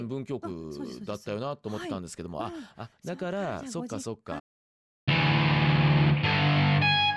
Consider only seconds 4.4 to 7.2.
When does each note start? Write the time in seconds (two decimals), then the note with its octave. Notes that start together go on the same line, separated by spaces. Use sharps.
5.08 D2 E3
6.24 G2 D3
6.82 G#5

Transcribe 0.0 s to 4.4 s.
辺文京区だったよなと思ってたんですけども、はいああだからそっかかそっか。